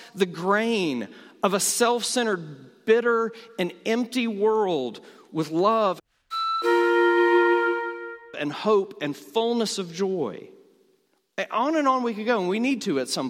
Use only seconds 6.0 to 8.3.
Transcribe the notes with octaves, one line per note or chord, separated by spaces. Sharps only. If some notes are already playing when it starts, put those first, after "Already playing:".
E6
F4 A#4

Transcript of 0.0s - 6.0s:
the grain of a self centered, bitter, and empty world with love